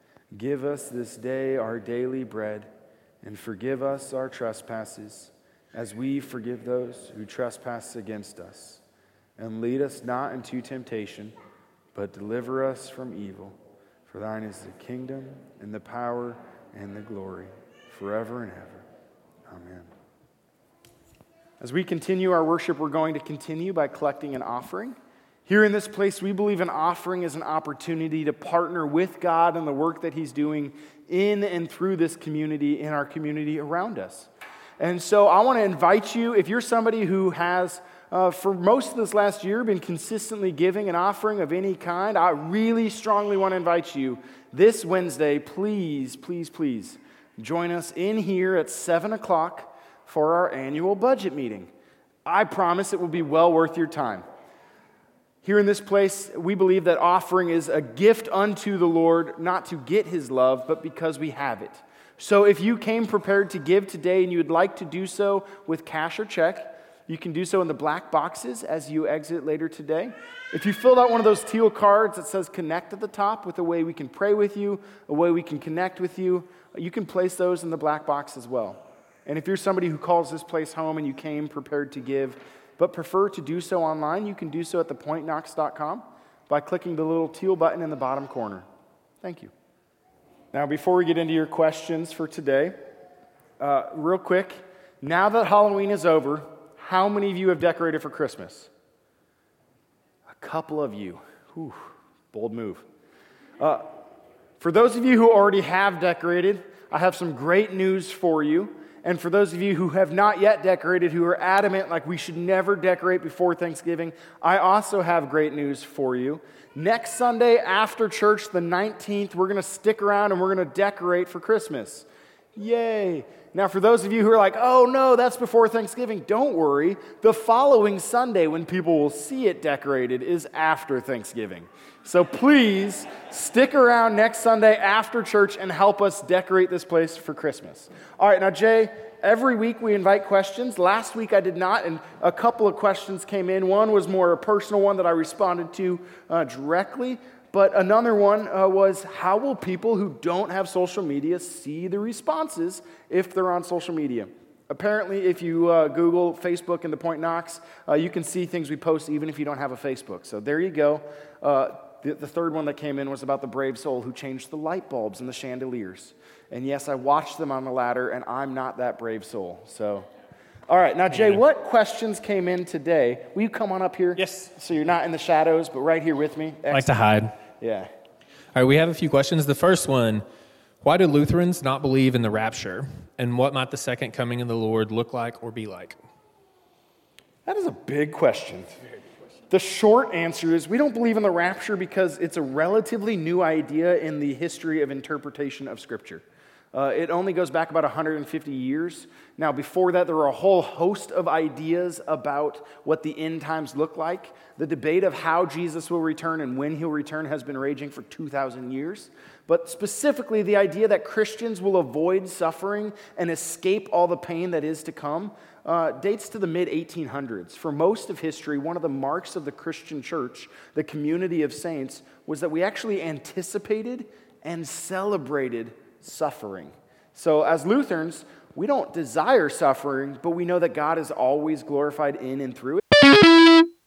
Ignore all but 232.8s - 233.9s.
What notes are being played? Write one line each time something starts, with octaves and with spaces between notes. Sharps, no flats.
D5
C#4
G#4
E4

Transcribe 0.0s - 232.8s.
Give us this day our daily bread, and forgive us our trespasses, as we forgive those who trespass against us. And lead us not into temptation, but deliver us from evil. For thine is the kingdom, and the power, and the glory, forever and ever. Amen. As we continue our worship, we're going to continue by collecting an offering. Here in this place, we believe an offering is an opportunity to partner with God in the work that He's doing in and through this community, in our community around us. And so I want to invite you, if you're somebody who has, uh, for most of this last year, been consistently giving an offering of any kind, I really strongly want to invite you this Wednesday, please, please, please join us in here at 7 o'clock for our annual budget meeting. I promise it will be well worth your time. Here in this place, we believe that offering is a gift unto the Lord, not to get his love, but because we have it. So if you came prepared to give today and you would like to do so with cash or check, you can do so in the black boxes as you exit later today. If you filled out one of those teal cards that says connect at the top with a way we can pray with you, a way we can connect with you, you can place those in the black box as well. And if you're somebody who calls this place home and you came prepared to give, but prefer to do so online, you can do so at thepointknox.com by clicking the little teal button in the bottom corner. Thank you. Now, before we get into your questions for today, uh, real quick, now that Halloween is over, how many of you have decorated for Christmas? A couple of you. Whew, bold move. Uh, for those of you who already have decorated, I have some great news for you. And for those of you who have not yet decorated, who are adamant like we should never decorate before Thanksgiving, I also have great news for you. Next Sunday after church, the 19th, we're going to stick around and we're going to decorate for Christmas. Yay. Now, for those of you who are like, oh no, that's before Thanksgiving, don't worry. The following Sunday, when people will see it decorated, is after Thanksgiving. So please stick around next Sunday after church and help us decorate this place for Christmas. All right, now, Jay, every week we invite questions. Last week I did not, and a couple of questions came in. One was more a personal one that I responded to uh, directly. But another one uh, was how will people who don't have social media see the responses if they're on social media? Apparently, if you uh, Google Facebook and the Point Knox, uh, you can see things we post even if you don't have a Facebook. So there you go. Uh, the, the third one that came in was about the brave soul who changed the light bulbs and the chandeliers. And yes, I watched them on the ladder, and I'm not that brave soul. So all right, now, Jay, what questions came in today? Will you come on up here? Yes. So you're not in the shadows, but right here with me? Excellent. I like to hide. Yeah. All right, we have a few questions. The first one Why do Lutherans not believe in the rapture? And what might the second coming of the Lord look like or be like? That is a big question. The short answer is we don't believe in the rapture because it's a relatively new idea in the history of interpretation of Scripture. Uh, it only goes back about 150 years. Now, before that, there were a whole host of ideas about what the end times look like. The debate of how Jesus will return and when he'll return has been raging for 2,000 years. But specifically, the idea that Christians will avoid suffering and escape all the pain that is to come uh, dates to the mid 1800s. For most of history, one of the marks of the Christian church, the community of saints, was that we actually anticipated and celebrated suffering. So, as Lutherans, we don't desire suffering, but we know that God is always glorified in and through